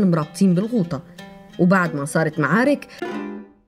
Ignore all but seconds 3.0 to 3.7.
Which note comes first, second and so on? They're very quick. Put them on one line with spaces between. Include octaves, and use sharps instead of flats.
F4 B4 G4 G#3 D4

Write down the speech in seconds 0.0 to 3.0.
المرابطين بالغوطة. وبعد ما صارت معارك